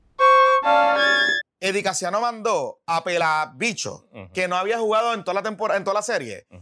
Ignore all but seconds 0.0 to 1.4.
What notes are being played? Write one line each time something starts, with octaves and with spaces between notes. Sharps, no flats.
C5 C#6
C#4 D5 F5 A5
G#6 A6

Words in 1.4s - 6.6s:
Edicaciano mandó a Pelabicho, Ujú. que no había jugado en toda la temporada, en toda la serie.